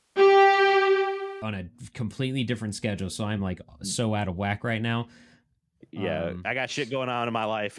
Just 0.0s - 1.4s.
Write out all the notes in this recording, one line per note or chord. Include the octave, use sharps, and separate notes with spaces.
G4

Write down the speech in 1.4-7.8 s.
on a completely different schedule, so I'm like mm. so out of whack right now. Yeah, um, I got shit going on in my life,